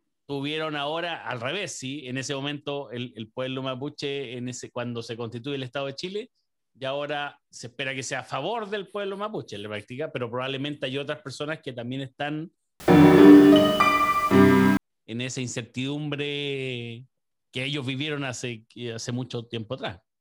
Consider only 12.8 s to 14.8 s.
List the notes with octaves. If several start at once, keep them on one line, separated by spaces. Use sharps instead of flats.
A#1 F2 D3 D#3 F#3
D3 G3 A3
D#5 F#7
D6 B6 D7
G2 C3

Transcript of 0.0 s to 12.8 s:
tuvieron ahora al revés, ¿sí? En ese momento el, el pueblo mapuche, en ese, cuando se constituye el Estado de Chile, y ahora se espera que sea a favor del pueblo mapuche en la práctica, pero probablemente hay otras personas que también están